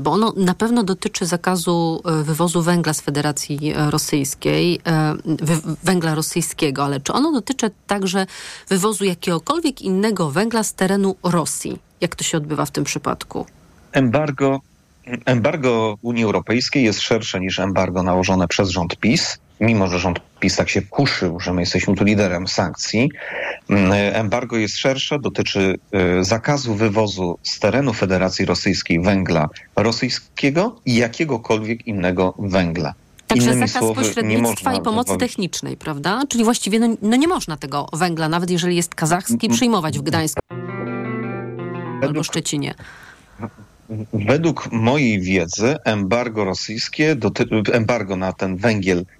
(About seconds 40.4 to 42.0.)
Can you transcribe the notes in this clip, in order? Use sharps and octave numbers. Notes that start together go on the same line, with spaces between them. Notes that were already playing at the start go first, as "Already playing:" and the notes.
B2 F3
G3
B3 F4 A4
G3
B2 A3
G3
B3 F4 A4
B2 F3
F3
E3 B3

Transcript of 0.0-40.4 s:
Bo ono na pewno dotyczy zakazu e, wywozu węgla z Federacji e, Rosyjskiej, e, węgla rosyjskiego, ale czy ono dotyczy także wywozu jakiegokolwiek innego węgla z terenu Rosji? Jak to się odbywa w tym przypadku? Embargo, embargo Unii Europejskiej jest szersze niż embargo nałożone przez rząd PiS. Mimo, że rząd PiS tak się kuszył, że my jesteśmy tu liderem sankcji, mm, embargo jest szersze, dotyczy y, zakazu wywozu z terenu Federacji Rosyjskiej węgla rosyjskiego i jakiegokolwiek innego węgla. Także Innymi zakaz słowy, pośrednictwa i pomocy wywozić- technicznej, prawda? Czyli właściwie no, no nie można tego węgla, nawet jeżeli jest kazachski, przyjmować w Gdańsku